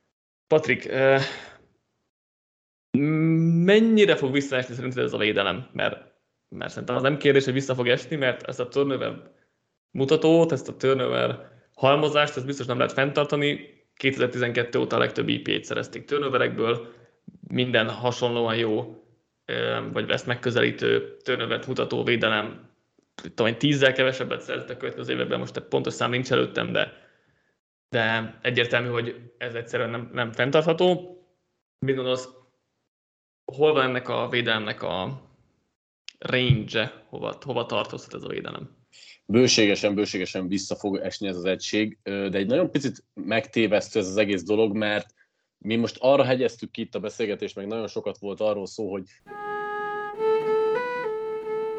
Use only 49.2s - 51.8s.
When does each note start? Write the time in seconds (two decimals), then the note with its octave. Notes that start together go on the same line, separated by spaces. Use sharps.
49.32 G#4
50.17 A4
50.46 A4
50.75 B4
51.04 A4
51.47 A4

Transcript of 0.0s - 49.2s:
Patrik, mennyire fog visszaesni szerinted ez a védelem? Mert, mert szerintem az nem kérdés, hogy vissza fog esni, mert ezt a turnover mutatót, ezt a turnover halmozást, ezt biztos nem lehet fenntartani. 2012 óta a legtöbb IP-t szerezték turnoverekből, minden hasonlóan jó, vagy ezt megközelítő turnover mutató védelem tudom, tízzel kevesebbet szerzett a következő években, most pontos szám nincs előttem, de, de egyértelmű, hogy ez egyszerűen nem, nem fenntartható. Mit gondolsz, hol van ennek a védelemnek a range-e, hova, hova tartozhat ez a védelem? Bőségesen, bőségesen vissza fog esni ez az egység, de egy nagyon picit megtévesztő ez az egész dolog, mert mi most arra hegyeztük ki itt a beszélgetést, meg nagyon sokat volt arról szó, hogy